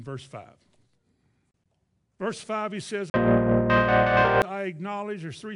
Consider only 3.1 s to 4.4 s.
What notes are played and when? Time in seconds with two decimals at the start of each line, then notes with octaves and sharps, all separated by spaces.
3.14 A#1 A#2 G3 A#3 C5 D#5
3.70 C5 D#5
3.88 D5 F#5
4.06 D5 F#5
4.17 C5
4.24 G4 A#4